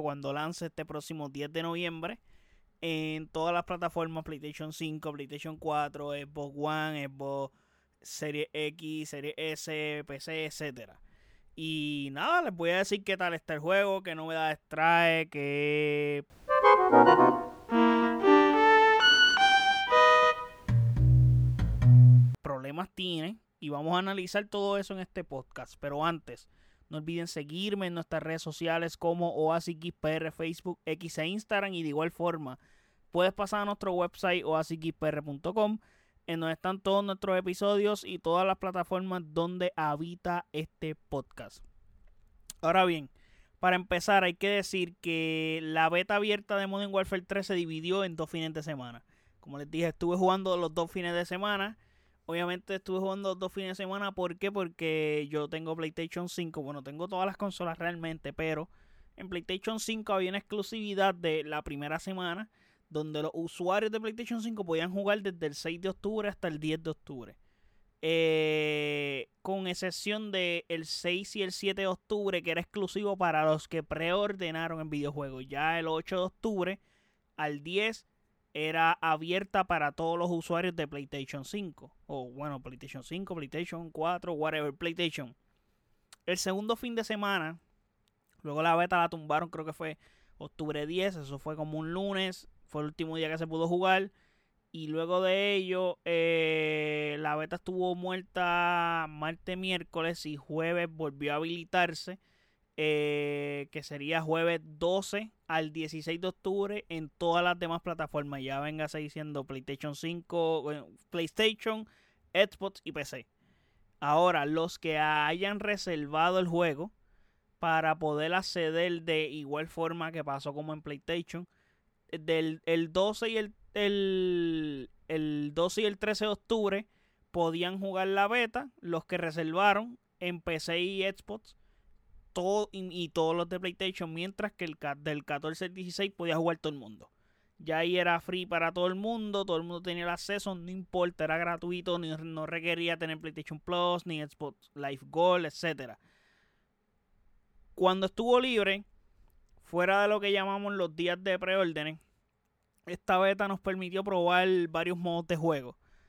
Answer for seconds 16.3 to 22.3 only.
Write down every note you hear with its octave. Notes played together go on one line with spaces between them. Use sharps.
C5 D5
G#4 B4 C5 C6 C#6
F#4
B2 B3 C#4 D#4 A#4
D#3 F4 F#4 B4 A#5 F#6
C3 B3 D#4 F4 F#4
A#3 E4
D4 G4
A4
F#6
G5
B4 D#5
A#2
B1
A1
B2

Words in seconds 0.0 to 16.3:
cuando lance este próximo 10 de noviembre en todas las plataformas PlayStation 5, PlayStation 4, Xbox One, Xbox Serie X, Serie S, PC, etcétera. Y nada, les voy a decir qué tal está el juego, qué novedades trae, qué